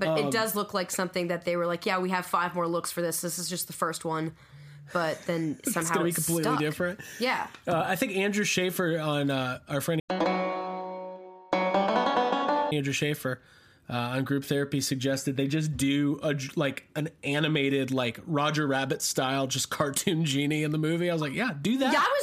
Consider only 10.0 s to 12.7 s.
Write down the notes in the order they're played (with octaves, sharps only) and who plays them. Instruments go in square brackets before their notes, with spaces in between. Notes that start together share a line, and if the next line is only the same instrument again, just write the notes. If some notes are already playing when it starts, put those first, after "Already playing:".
[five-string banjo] F#3
E3
F#3
F#3
G3
A3
B3
C#4
B3
C#4
D4